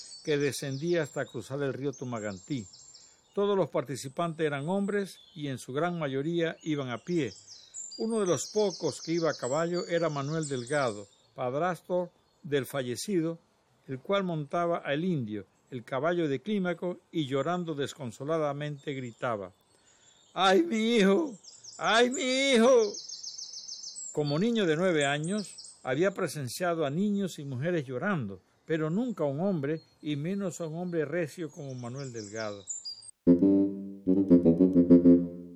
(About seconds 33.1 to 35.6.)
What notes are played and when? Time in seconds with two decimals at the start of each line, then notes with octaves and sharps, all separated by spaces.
33.27 F2
33.41 G2
34.07 F#2
34.15 G2
34.30 F2
34.45 E2
34.60 F#2
34.75 F2
34.90 F2
35.04 F2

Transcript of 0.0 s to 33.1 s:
que descendía hasta cruzar el río Tumagantí. Todos los participantes eran hombres y en su gran mayoría iban a pie. Uno de los pocos que iba a caballo era Manuel Delgado, padrastro del fallecido, el cual montaba al indio, el caballo de Clímaco, y llorando desconsoladamente gritaba ¡Ay, mi hijo! ¡Ay, mi hijo! Como niño de nueve años, había presenciado a niños y mujeres llorando, pero nunca a un hombre, y menos a un hombre recio como Manuel Delgado.